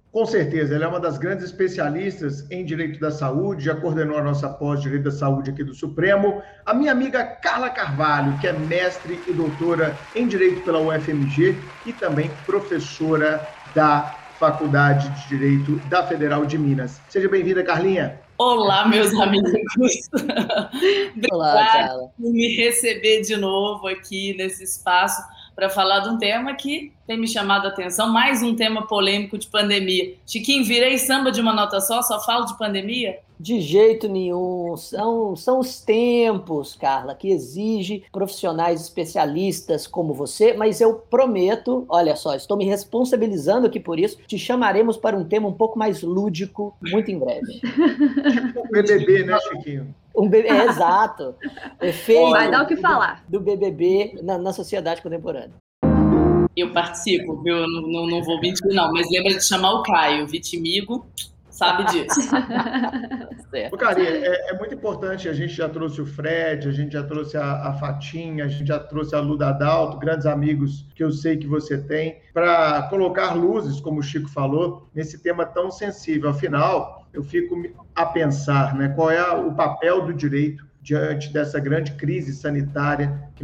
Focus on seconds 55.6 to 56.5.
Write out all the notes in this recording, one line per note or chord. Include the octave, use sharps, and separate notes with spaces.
D#2 D#3 G#3 C4
D#4
D#2 D#3 G#3 F4
D#4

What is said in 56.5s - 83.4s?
Eu participo, viu? Eu não, não, não vou mentir, não. Mas lembra de chamar o Caio, vitimigo, sabe disso. certo. Carinha, é, é, muito importante. A gente já trouxe o Fred, a gente já trouxe a, a Fatinha, a gente já trouxe a Luda Dalto, grandes amigos que eu sei que você tem, para colocar luzes, como o Chico falou, nesse tema tão sensível. Afinal, eu fico a pensar né, qual é o papel do direito diante dessa grande crise sanitária que